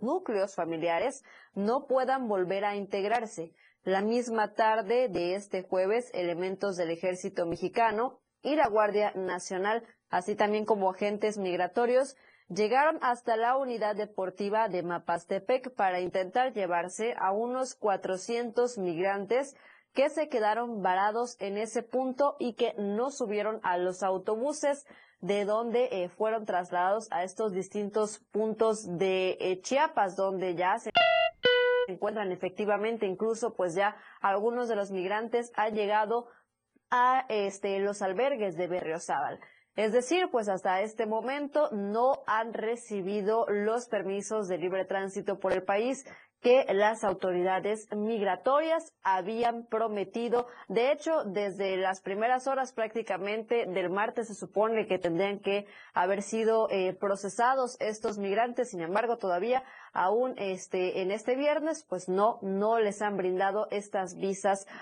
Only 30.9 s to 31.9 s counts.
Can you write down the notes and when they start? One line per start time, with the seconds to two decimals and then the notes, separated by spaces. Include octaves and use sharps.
30.97 E5 F5
31.45 B4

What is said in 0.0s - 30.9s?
núcleos familiares no puedan volver a integrarse. La misma tarde de este jueves, elementos del ejército mexicano y la Guardia Nacional, así también como agentes migratorios, llegaron hasta la unidad deportiva de Mapastepec para intentar llevarse a unos 400 migrantes que se quedaron varados en ese punto y que no subieron a los autobuses de donde eh, fueron trasladados a estos distintos puntos de eh, Chiapas, donde ya se